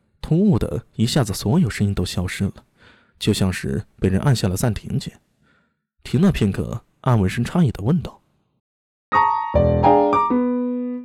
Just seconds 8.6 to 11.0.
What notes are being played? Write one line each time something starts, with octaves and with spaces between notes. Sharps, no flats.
A5 A#5 C#6 D#6 A#6
E1 D5
D4 G#4 F5 G5 G#5 A#5
A#5 D6
B3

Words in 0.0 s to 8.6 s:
突兀的一下子，所有声音都消失了，就像是被人按下了暂停键。停了片刻，安文生诧异的问道